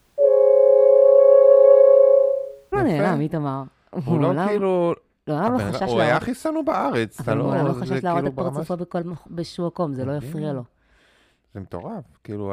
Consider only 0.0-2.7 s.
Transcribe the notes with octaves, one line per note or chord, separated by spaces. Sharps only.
G#4 C5 C#5